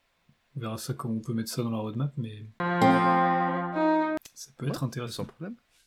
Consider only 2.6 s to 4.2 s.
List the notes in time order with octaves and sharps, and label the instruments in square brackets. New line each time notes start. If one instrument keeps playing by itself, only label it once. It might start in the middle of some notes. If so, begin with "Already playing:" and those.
Already playing: [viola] F3
[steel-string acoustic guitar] C4
[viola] D#4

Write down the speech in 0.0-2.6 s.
on verra ça comment on peut mettre ça dans la roadmap, mais